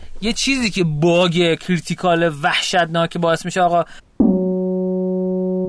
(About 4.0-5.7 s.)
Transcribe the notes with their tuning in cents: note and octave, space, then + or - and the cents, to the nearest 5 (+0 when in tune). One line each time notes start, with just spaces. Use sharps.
F#3 +0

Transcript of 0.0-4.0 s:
یه چیزی که bug critical وحشتناک باعث میشه آقا